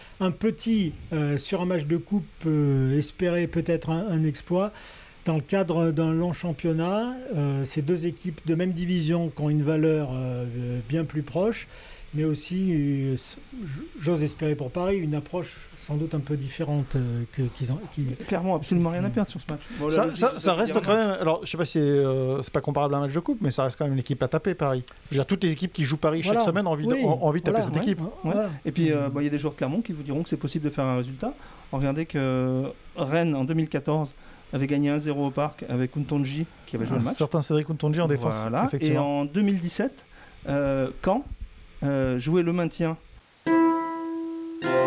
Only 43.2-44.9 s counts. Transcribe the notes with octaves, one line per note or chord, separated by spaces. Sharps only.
E4
C3 F4 A#5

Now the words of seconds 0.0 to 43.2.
un petit euh, sur un match de coupe euh, espérer peut-être un, exploit. Dans le cadre d'un long championnat, euh, ces deux équipes de même division qui ont une valeur bien plus proche, mais aussi, euh, j'ose espérer pour Paris, une approche sans doute un peu différente euh, que- qu'ils ont. Clairement, absolument rien à perdre sur ce match. Bon, Ça, là, ça- reste quand même. Alors, je sais pas si c'est euh, c'est pas comparable à un match de coupe, mais ça reste quand même une équipe à taper, Paris. Je veux dire, toutes les équipes qui jouent Paris Voilà. chaque semaine ont envie, de, ont envie de taper voilà, cette ouais, équipe. ouais, Ouais. voilà. Et puis, euh, bon, il y a des joueurs de Clermont qui vous diront que c'est possible de faire un résultat. Regardez que Rennes, en 2014, avait gagné 1-0 au parc avec Kuntonji qui avait joué le match. Certains Cédric Ntonji en défense. Voilà. Et en 2017, euh, Caen euh, jouait le maintien.